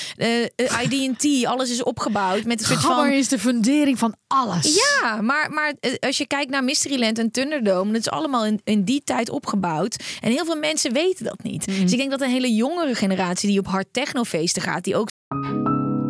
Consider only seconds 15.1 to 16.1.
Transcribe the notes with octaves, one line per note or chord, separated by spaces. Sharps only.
C#3 D#6
G#3 B3 D#4
C#3 E6
G#3 B3 D#4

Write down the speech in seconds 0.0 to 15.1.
Eh, eh, ID&T, alles is opgebouwd met een soort Gabber van... is de fundering van alles. Ja, maar, maar eh, als je kijkt naar Mysteryland en Thunderdome, dat is allemaal in, in die tijd opgebouwd. En heel veel mensen weten dat niet. Mhm. Dus ik denk dat een hele jongere generatie die op hard technofeesten gaat, die ook